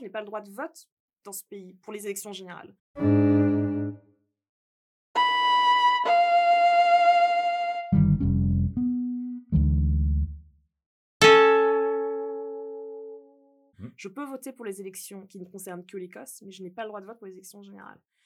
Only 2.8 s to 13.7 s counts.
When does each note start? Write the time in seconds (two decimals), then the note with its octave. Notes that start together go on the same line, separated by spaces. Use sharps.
2.97 G#2 D4
5.16 B5
6.06 F5
7.93 G1 D#3 G3
8.20 F1 G3 C#4
8.77 B3
9.52 D2 D3 E3 G#3
11.21 C#4 A4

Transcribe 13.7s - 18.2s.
Mhm. Je peux voter pour les élections qui ne concernent que l'Écosse, mais je n'ai pas le droit de vote pour les élections générales.